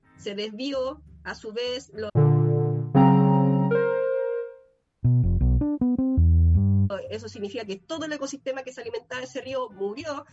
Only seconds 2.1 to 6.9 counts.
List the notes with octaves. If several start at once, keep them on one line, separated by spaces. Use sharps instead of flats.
A#2 D3
C#3 F#3 C4 A#5
A#4 C5
B2
F1
B1
D4
B3
C4
E2
G2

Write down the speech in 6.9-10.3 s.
eso significa que todo el ecosistema que se alimentaba de ese río murió.